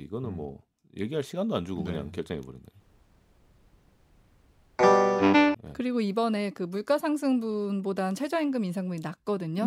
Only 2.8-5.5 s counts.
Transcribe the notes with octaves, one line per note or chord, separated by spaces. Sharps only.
B2 G3
G2
D4